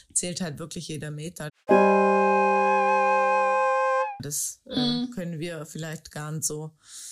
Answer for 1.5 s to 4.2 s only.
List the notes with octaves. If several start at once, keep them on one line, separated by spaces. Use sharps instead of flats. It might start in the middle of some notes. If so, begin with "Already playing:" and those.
G3 C5 D#5 G#5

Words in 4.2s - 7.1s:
Das äh, mhm. können wir vielleicht gar nicht so